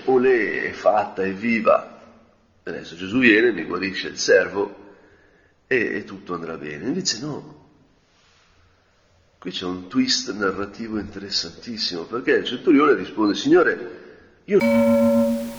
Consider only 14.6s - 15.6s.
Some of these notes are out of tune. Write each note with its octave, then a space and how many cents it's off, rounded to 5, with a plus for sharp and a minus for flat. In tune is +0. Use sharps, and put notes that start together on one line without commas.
A#3 +0 C#5 +30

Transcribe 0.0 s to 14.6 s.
olè, è fatta, è viva. Adesso Gesù viene, mi guarisce il servo e, e tutto andrà bene. Invece no. Qui c'è un twist narrativo interessantissimo, perché il centurione risponde, Signore, io